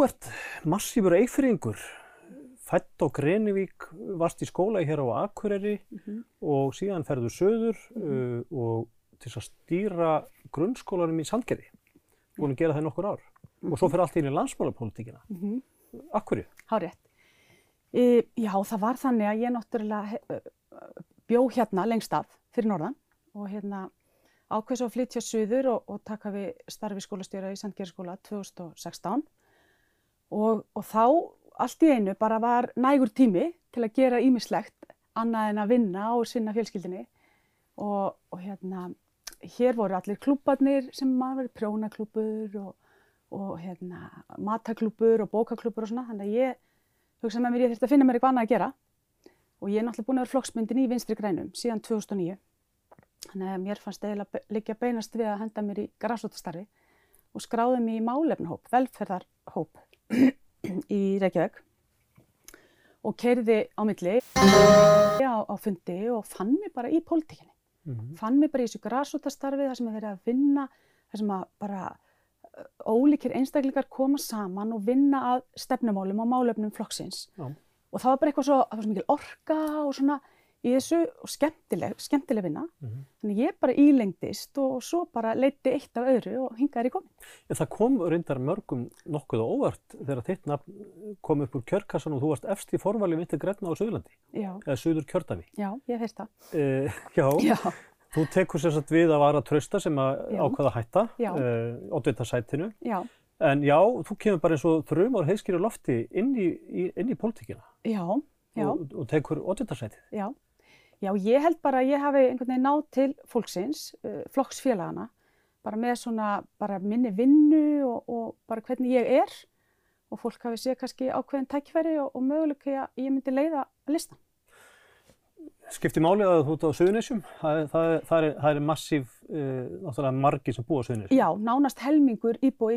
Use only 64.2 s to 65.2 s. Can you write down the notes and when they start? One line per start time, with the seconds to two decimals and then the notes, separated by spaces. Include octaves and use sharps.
64.36 C4
64.42 G3
64.47 C4
64.53 G#3